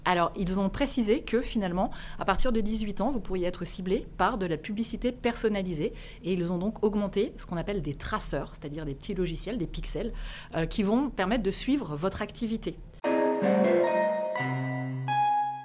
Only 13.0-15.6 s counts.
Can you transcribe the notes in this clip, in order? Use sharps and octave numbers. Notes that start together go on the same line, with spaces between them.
C4 E4 G#4 D5 D#5 A#5
G3 A3 C5 D5 E5 F#5
F4 B4 C5 E5
D#5 A#5
C3 F#5 B5
G#5